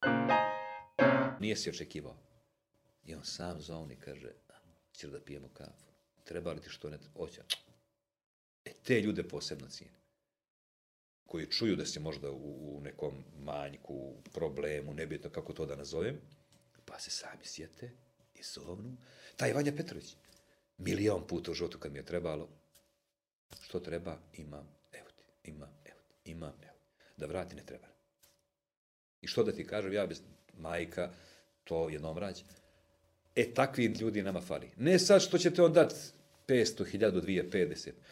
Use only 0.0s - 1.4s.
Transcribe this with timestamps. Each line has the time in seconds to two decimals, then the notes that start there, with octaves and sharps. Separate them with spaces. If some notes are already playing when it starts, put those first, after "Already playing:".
0.03 A#2 C#3 C5 F#6
0.29 C5 D#5 G#5 A#5
0.99 A#1 C3 C#4 C5 C#5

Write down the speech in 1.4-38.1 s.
nije si očekivao. I on sam zovni i kaže, ćeš da pijemo kafu. Treba li ti što ne hoće? E, te ljude posebno cijenim. Koji čuju da si možda u, u nekom manjku, problemu, nebitno kako to da nazovem, pa se sami sjete i zovnu. Taj Vanja Petrović, milion puta u životu kad mi je trebalo, što treba, imam, evo ti, imam, evo ti, imam, evo ti. Da vrati ne treba. I što da ti kažem, ja bez majka, to jednom rađe. E, takvi ljudi nama fali. Ne sad što ćete on dati 500, 1000, 250,